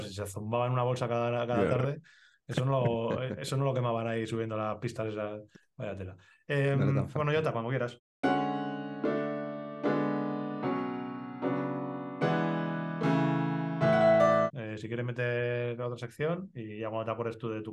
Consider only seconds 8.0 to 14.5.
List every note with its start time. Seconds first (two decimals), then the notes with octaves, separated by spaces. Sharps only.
8.23 D3 G#3 C#4 F#5
9.04 D3 A3 D4
9.84 D3 G#3 B3 D4
10.63 B2 F#3 C#4
11.42 C#3 F#3 B3 D4
12.21 E3 G#3 B3 D4 F#5
13.01 C#3 E3 A3
13.81 A2 E3 A3 E5
13.93 F#5
14.01 E5
14.20 D5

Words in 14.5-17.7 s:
Eh, si quieres meter la otra sección y ya cuando te acuerdes tú de tu